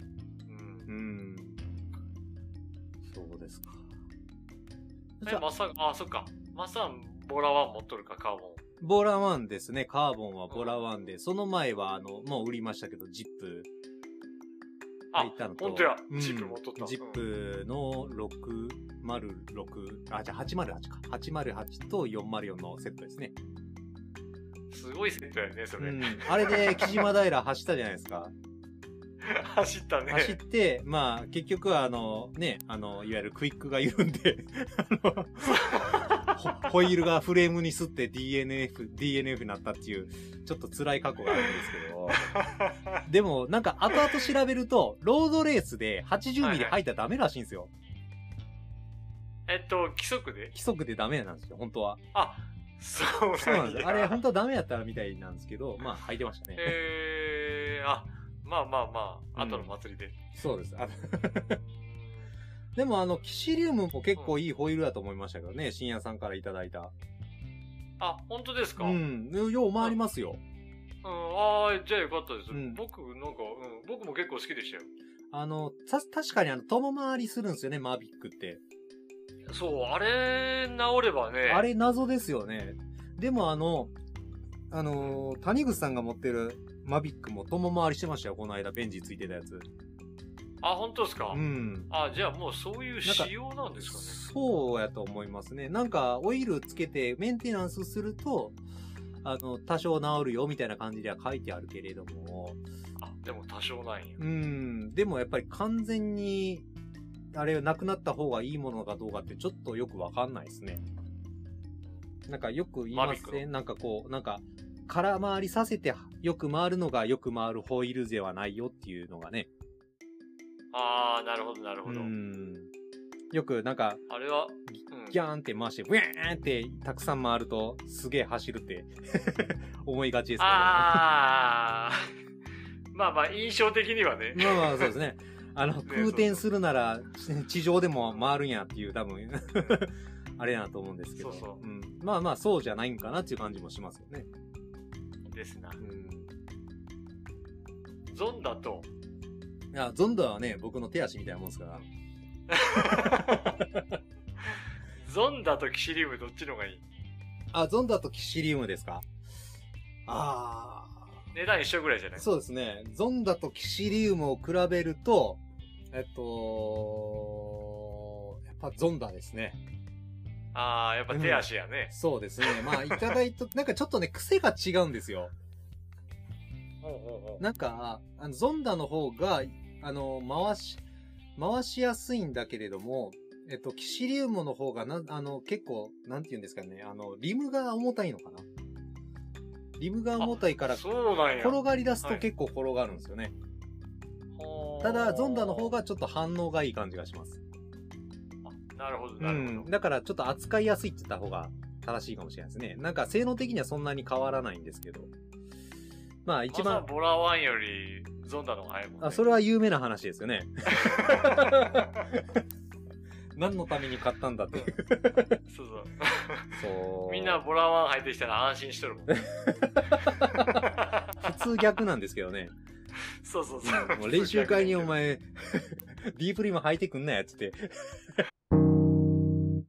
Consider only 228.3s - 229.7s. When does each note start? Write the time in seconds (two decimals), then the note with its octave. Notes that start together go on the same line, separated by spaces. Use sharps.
228.52 F#2 D#3